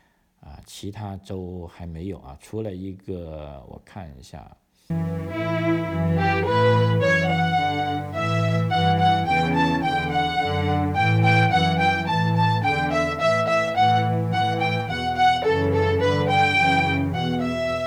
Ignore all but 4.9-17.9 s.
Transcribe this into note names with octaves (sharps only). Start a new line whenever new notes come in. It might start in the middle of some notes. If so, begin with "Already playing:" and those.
Already playing: F#2 E3
A2 E3 E4
F#2 E3
G4
A2 E3 B4
F#2 E3 C#5
F#5
G2 D3
A2 E3 E5
G2 E3 F#5
F#5
E2 C#3 E3 G5
A5
E2 D3 G5
F#5
F#2 D3
A2 E3 G5
G5
F#2 E3 F#5
G5
A2 E3 A5
A5
E2 D3 G5
E5
A2 E3 E5
E5
A2 E3 F#5
A2 E3 F#5
G5
E2 B2 F#5
F#5
F#2 C#3 E3 A4
A4
G2 D3 B4
G5
F#2 C#3 E3
E2 B2 F#5
E5